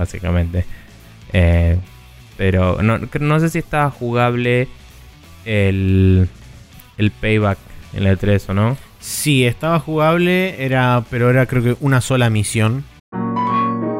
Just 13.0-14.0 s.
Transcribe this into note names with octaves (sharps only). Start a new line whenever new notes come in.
A#2 F#3 C#4
B5
A#2 F#3 C#4 C#6
D#3 G#3 D#4